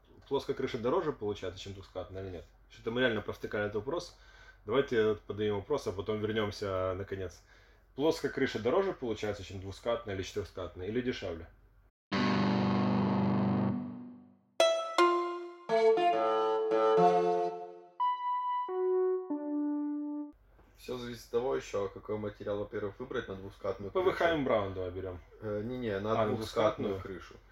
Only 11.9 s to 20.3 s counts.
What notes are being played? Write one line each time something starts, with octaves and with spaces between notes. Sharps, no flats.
G2 B2
E5
F4
A3
F4
A2
A2
F3
B5
F#4
D4